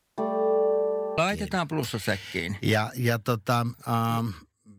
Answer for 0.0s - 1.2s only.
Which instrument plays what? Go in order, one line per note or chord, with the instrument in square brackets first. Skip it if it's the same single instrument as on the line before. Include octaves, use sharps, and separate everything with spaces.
[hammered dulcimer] G3 A3 D5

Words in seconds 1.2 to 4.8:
Laitetaan plussa säkkiin. Ja, ja tota, ähm,